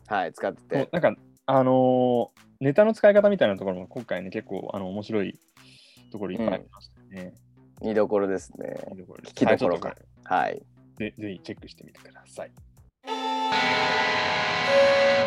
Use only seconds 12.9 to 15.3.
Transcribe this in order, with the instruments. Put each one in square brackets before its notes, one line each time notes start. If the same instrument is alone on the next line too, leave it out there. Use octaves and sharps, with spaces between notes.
[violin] C4 A4
[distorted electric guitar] G#3 B3
[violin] C#5